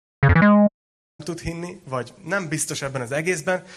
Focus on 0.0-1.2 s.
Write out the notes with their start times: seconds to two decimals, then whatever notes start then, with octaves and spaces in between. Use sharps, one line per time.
0.23 C#3
0.29 F2
0.35 E3
0.42 G#3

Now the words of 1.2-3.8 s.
tud hinni, vagy nem biztos ebben az egészben,